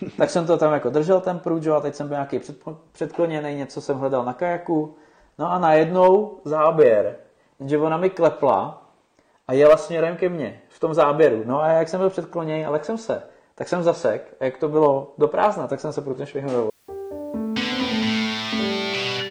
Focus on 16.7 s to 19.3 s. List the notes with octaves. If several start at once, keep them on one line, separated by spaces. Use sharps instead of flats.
G4
D4
A3
D3 B3
C4
A2 B3
A3
A2
A3
G3
B2